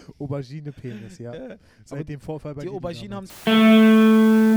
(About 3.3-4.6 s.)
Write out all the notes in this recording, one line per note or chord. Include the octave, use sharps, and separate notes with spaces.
A3